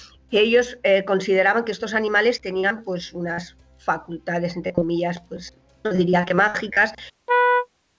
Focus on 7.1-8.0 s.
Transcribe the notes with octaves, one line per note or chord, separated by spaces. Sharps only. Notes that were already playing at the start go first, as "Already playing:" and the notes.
B4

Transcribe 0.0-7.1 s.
que ellos eh, consideraban que estos animales tenían pues unas facultades, entre comillas, pues no diría que mágicas,